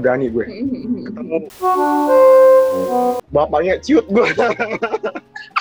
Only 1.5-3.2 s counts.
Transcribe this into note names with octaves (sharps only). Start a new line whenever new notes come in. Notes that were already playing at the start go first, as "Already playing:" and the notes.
F#4
D4
C5
F#2
B3